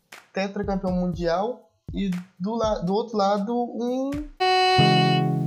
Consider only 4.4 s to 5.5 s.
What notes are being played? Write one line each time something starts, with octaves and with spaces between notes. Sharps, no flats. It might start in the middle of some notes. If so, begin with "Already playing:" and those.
Already playing: F#4
C#3 E3 G#3